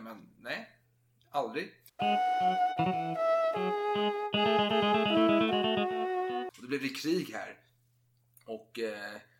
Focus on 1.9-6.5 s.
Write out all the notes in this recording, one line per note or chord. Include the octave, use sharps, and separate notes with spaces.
G#3 F#5
F#3
E3 F#5
F#3
E3
E5
F#3 G#4
G#3
G#3 G#4
A3
G#3
A3 G#4
G#3
A3
G#3
A3 E4
G#3
A3
G#3 F#4
A3
G#3
A3
B3